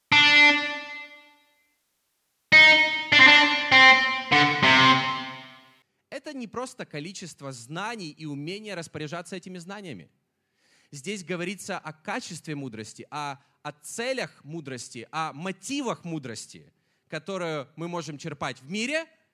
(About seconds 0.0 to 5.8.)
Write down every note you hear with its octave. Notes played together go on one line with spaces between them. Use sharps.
D4
D#4
D4
C4
D4
C4
D3
C3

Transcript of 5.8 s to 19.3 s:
это не просто количество знаний и умения распоряжаться этими знаниями. Здесь говорится о качестве мудрости, о, о целях мудрости, о мотивах мудрости, которую мы можем черпать в мире